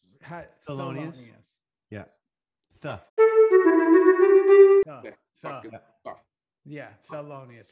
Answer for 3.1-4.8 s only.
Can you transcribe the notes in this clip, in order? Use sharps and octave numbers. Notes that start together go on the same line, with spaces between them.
A4
F#4
E4
E4
F#4
F#4
G4
G4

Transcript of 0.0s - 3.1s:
ha, Thelonious? Thelonious. Yeah. Stuff.